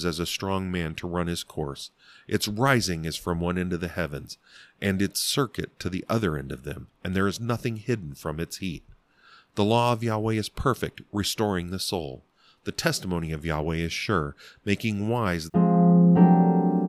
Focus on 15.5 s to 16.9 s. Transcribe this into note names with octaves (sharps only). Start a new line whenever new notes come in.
F3 G#3 C4
F#3 A3 D4 G4 A#4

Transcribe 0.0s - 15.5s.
as a strong man to run his course. Its rising is from one end of the heavens, and its circuit to the other end of them, and there is nothing hidden from its heat. The law of Yahweh is perfect, restoring the soul. The testimony of Yahweh is sure, making wise